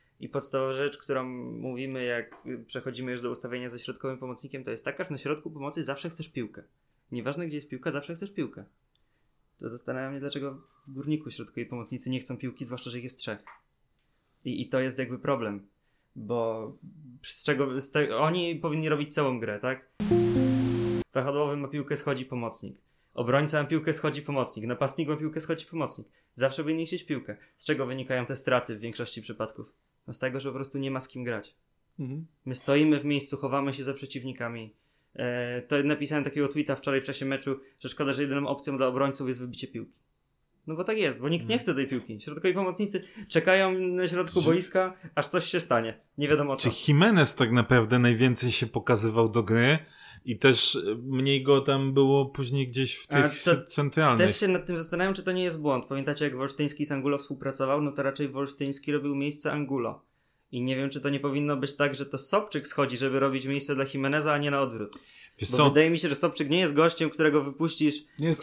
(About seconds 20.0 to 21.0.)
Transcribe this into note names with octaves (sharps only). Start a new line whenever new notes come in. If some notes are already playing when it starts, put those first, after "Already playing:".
Already playing: F3 G#3
A#2 F4
A#2 C4